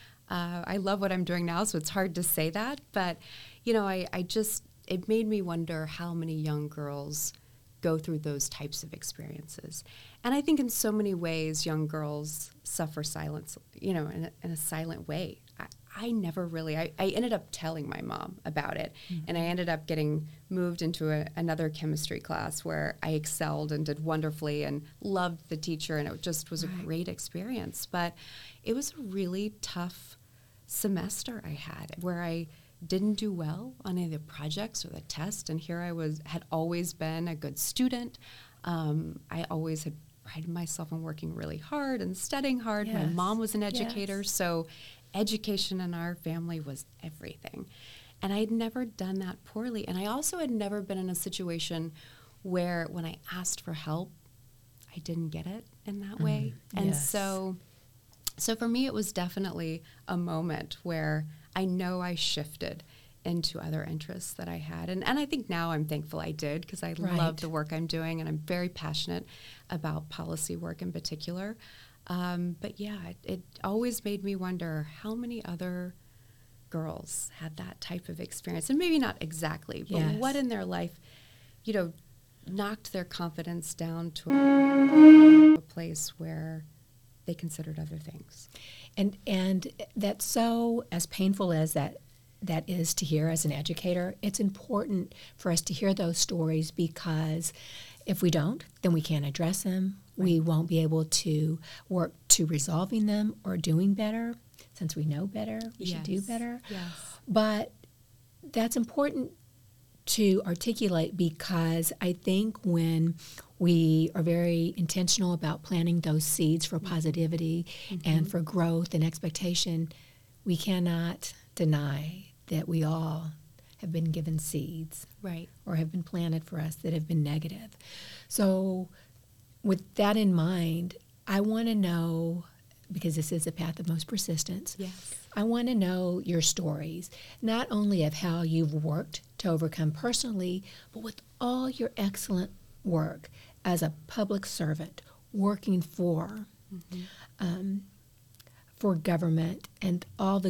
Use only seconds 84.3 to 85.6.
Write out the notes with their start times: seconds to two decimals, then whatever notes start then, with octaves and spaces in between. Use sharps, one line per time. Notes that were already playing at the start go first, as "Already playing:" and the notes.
Already playing: C#4
84.92 D#4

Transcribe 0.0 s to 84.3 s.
Uh, I love what I'm doing now, so it's hard to say that. But, you know, I, I just, it made me wonder how many young girls go through those types of experiences. And I think in so many ways, young girls suffer silence, you know, in a, in a silent way. I, I never really, I, I ended up telling my mom about it. And I ended up getting moved into a, another chemistry class where I excelled and did wonderfully and loved the teacher. And it just was a great experience. But it was a really tough semester I had where I didn't do well on any of the projects or the test, and here I was had always been a good student. Um, I always had prided myself on working really hard and studying hard. My mom was an educator, Yes. so education in our family was everything. And I had never done that poorly. And I also had never been in a situation where when I asked for help, I didn't get it in that way. And yes. so so for me it was definitely a moment where I know I shifted into other interests that I had. And and I think now I'm thankful I did because I Right. love the work I'm doing and I'm very passionate about policy work in particular. Um, but yeah, it, it always made me wonder how many other girls had that type of experience. And maybe not exactly, but Yes. what in their life, you know, knocked their confidence down to